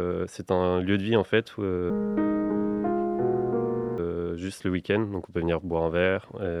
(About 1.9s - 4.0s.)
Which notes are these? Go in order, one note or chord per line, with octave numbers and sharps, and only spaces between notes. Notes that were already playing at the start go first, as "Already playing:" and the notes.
Already playing: G#3 A#4
D#4
G#3
F4
B2
A#3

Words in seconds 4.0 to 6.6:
juste le week-end, donc on peut venir boire un verre.